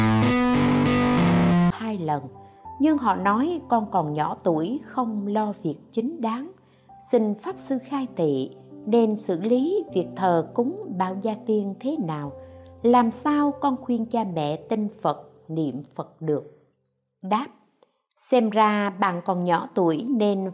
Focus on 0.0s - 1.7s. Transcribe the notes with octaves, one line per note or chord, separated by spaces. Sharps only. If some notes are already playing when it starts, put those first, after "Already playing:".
Already playing: A2
B3
D3
B3
F3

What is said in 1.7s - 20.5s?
hai lần Nhưng họ nói con còn nhỏ tuổi không lo việc chính đáng. Xin Pháp Sư khai thị nên xử lý việc thờ cúng bao gia tiên thế nào? Làm sao con khuyên cha mẹ tin phật niệm phật được? Đáp xem ra bạn còn nhỏ tuổi nên